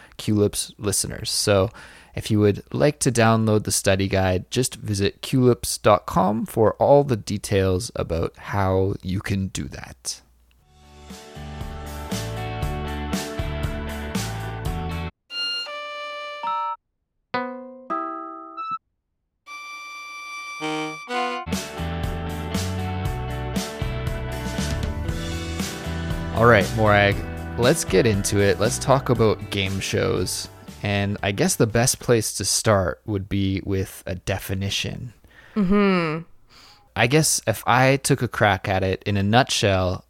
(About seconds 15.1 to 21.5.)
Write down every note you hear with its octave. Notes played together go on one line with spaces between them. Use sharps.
F6
D5
A#5 E6
B3 C5
E4 G4 D#6 E6
E6
D6
D#3
B3 F4 F#5